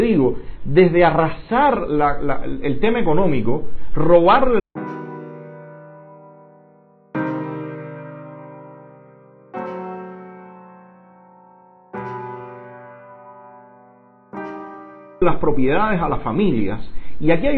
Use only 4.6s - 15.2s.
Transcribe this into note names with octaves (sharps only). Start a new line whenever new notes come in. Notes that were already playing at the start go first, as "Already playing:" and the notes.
D#3 G3 B3 F#4
C3 D#3 G3 C4 D#4
F#3 A3 C4 F#4
B2 G3 B3 F#4
G3 D#4 G4